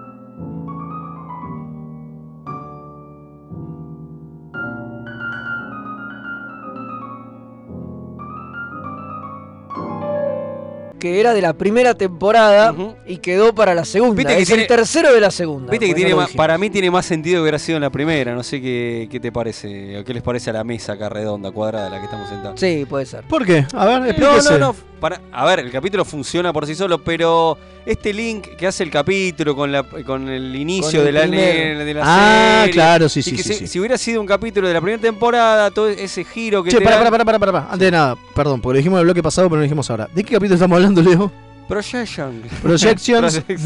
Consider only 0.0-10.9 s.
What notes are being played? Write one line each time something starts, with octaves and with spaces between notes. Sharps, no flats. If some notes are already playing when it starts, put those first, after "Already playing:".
Already playing: B2 G#3 C4 E6
E2 C#3 E3 A3
C#6
D6
D#6
D6
C6
B5
D#2 D#3 G3 A#3 C#6
D2 D3 F#3 D6
D#2 C#3 E3
C2 A#2 F#3 F6
F#6
F6
F#6
F6
B2 G#3 C#4 E6
D#6
D#6
F6
F#6
F6
F6
E6
A#2 G3 C4 D#6
E6
D#6
C#6
F2 C3 F3 G#3 B3
D6
D#6
E6
F6
G2 D#3 G#3 C4 D#6
D6
E6
D#6
C#6
C#6
G#2 E3 G3 A#3 D4 C6
G#5
D5
C#5
C5